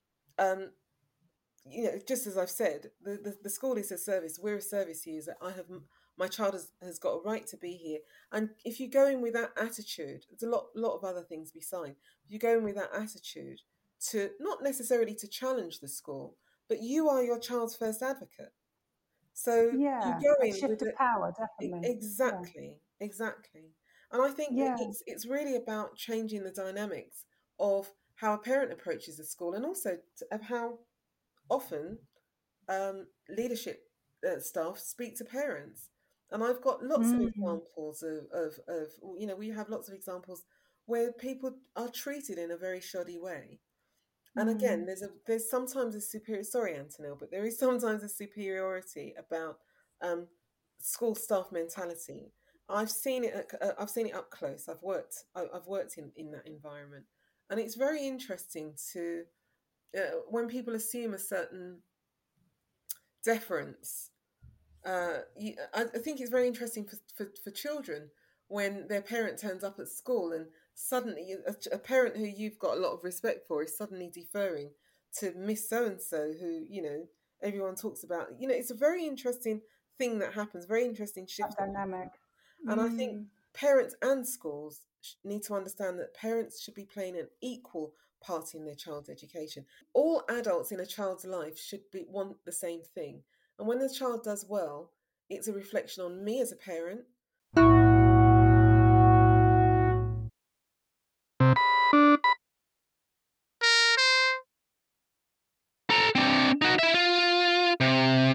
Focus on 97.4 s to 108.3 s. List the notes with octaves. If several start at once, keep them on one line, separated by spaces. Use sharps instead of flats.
B1 A2 E4 F#4
C3
B5
D4
B5
A#4
C5
A4 A#5
C4 D4
D#4 F#4
E4 E5
F4
C3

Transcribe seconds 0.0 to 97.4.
um you know just as i've said the, the, the school is a service we're a service user i have my child has, has got a right to be here and if you go in with that attitude there's a lot lot of other things beside if you go in with that attitude to not necessarily to challenge the school but you are your child's first advocate so yeah, you go in shift of power, definitely. Exactly, yeah. exactly. And I think yeah. it's it's really about changing the dynamics of how a parent approaches the school, and also of how often um, leadership uh, staff speak to parents. And I've got lots mm. of examples of, of, of, you know, we have lots of examples where people are treated in a very shoddy way. And again, mm. there's a there's sometimes a superior. Sorry, Antonelle, but there is sometimes a superiority about um, school staff mentality. I've seen it. Uh, I've seen it up close. I've worked. I've worked in in that environment, and it's very interesting to uh, when people assume a certain deference. Uh, you, I, I think it's very interesting for, for, for children when their parent turns up at school and suddenly a, a parent who you've got a lot of respect for is suddenly deferring to Miss So and So, who you know everyone talks about. You know, it's a very interesting thing that happens. Very interesting shift dynamic, and mm. I think mm. parents and schools need to understand that parents should be playing an equal part in their child's education. All adults in a child's life should be want the same thing, and when the child does well, it's a reflection on me as a parent